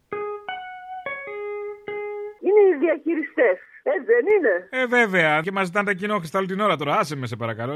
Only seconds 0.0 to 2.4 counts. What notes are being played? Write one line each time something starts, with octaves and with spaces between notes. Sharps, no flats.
G#4
F#5
C#5
G#4
G#4